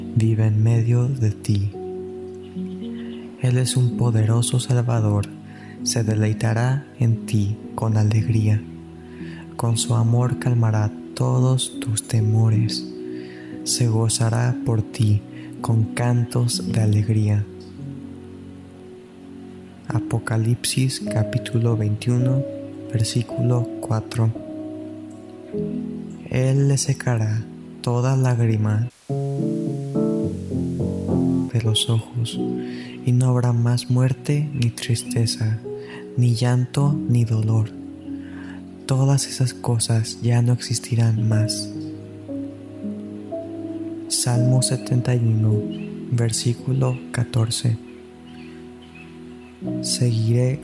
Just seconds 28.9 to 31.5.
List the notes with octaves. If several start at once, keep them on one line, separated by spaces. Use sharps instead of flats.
C#3
E3 A3 D4
C#3
E3 A3 D4
F#1
F2 C3
F#1
F2 C3